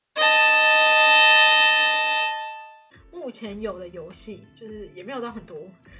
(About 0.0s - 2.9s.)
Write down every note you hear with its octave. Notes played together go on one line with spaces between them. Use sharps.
D#5 A5